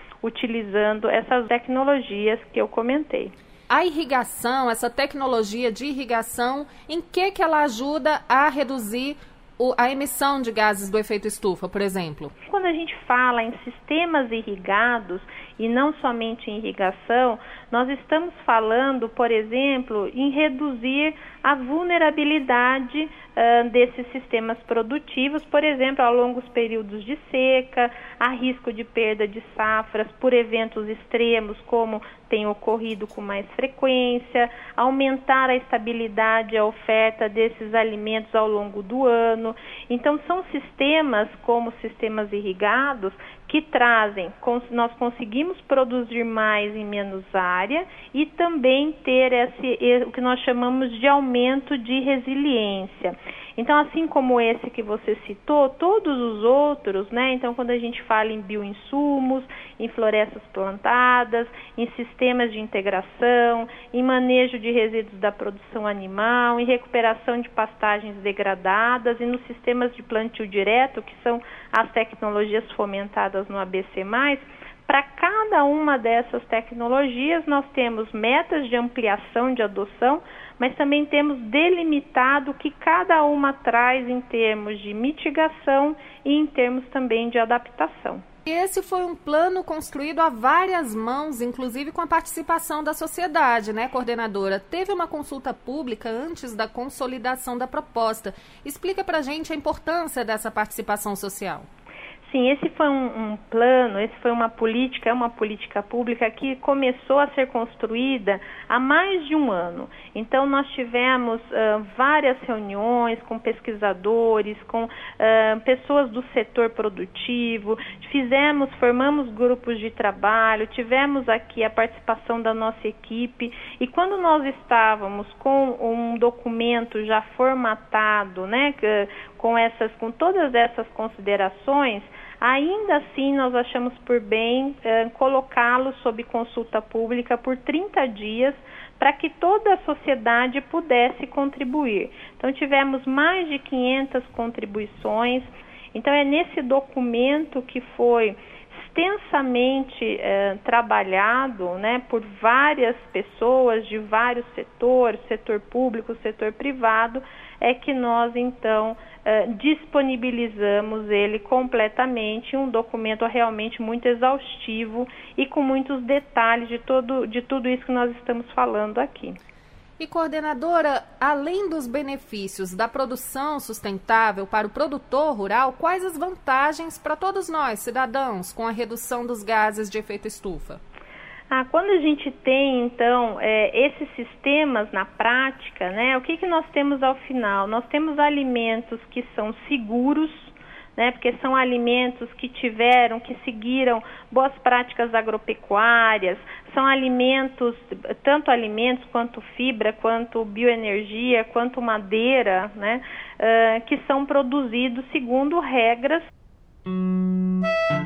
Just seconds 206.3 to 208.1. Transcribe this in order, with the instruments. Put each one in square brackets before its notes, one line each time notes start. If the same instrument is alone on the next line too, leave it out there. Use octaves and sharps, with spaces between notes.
[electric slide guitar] F#3
[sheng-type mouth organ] E5
[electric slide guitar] D3 F3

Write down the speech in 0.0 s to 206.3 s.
utilizando essas tecnologias que eu comentei. A irrigação, essa tecnologia de irrigação, em que, que ela ajuda a reduzir o, a emissão de gases do efeito estufa, por exemplo? Quando a gente fala em sistemas irrigados, e não somente em irrigação, nós estamos falando, por exemplo, em reduzir a vulnerabilidade desses sistemas produtivos, por exemplo, a longos períodos de seca, a risco de perda de safras por eventos extremos, como tem ocorrido com mais frequência, aumentar a estabilidade e a oferta desses alimentos ao longo do ano. Então, são sistemas, como sistemas irrigados, que trazem, nós conseguimos produzir mais em menos área e também ter esse, o que nós chamamos de aumento de resiliência. Então, assim como esse que você citou, todos os outros, né? Então, quando a gente fala em bioinsumos, em florestas plantadas, em sistemas de integração, em manejo de resíduos da produção animal, em recuperação de pastagens degradadas e nos sistemas de plantio direto, que são as tecnologias fomentadas no ABC+, para cada uma dessas tecnologias, nós temos metas de ampliação de adoção mas também temos delimitado o que cada uma traz em termos de mitigação e em termos também de adaptação. Esse foi um plano construído a várias mãos, inclusive com a participação da sociedade, né, coordenadora? Teve uma consulta pública antes da consolidação da proposta. Explica para gente a importância dessa participação social. Sim, esse foi um, um, plano, esse foi uma política, é uma política pública que começou a ser construída há mais de um ano. Então, nós tivemos uh, várias reuniões com pesquisadores, com uh, pessoas do setor produtivo, fizemos, formamos grupos de trabalho, tivemos aqui a participação da nossa equipe e quando nós estávamos com um documento já formatado, né, com essas, com todas essas considerações, Ainda assim, nós achamos por bem eh, colocá-lo sob consulta pública por 30 dias para que toda a sociedade pudesse contribuir. Então, tivemos mais de 500 contribuições. Então, é nesse documento que foi extensamente eh, trabalhado né, por várias pessoas de vários setores, setor público, setor privado, é que nós então uh, disponibilizamos ele completamente, um documento realmente muito exaustivo e com muitos detalhes de, todo, de tudo isso que nós estamos falando aqui. E coordenadora, além dos benefícios da produção sustentável para o produtor rural, quais as vantagens para todos nós, cidadãos, com a redução dos gases de efeito estufa? Ah, quando a gente tem, então, é, esses sistemas na prática, né, o que, que nós temos ao final? Nós temos alimentos que são seguros, né, porque são alimentos que tiveram, que seguiram boas práticas agropecuárias, são alimentos, tanto alimentos quanto fibra, quanto bioenergia, quanto madeira, né, uh, que são produzidos segundo regras